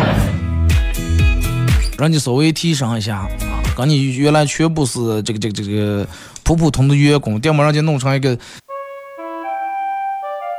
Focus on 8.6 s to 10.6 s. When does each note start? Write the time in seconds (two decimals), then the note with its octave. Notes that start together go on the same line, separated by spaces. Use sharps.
8.70 C#5
9.18 E4
9.44 G5
10.23 D5
10.41 F5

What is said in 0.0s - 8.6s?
让你稍微提升一下，跟你原来全部是这个这个这个普普通的员工，要么人家弄成一个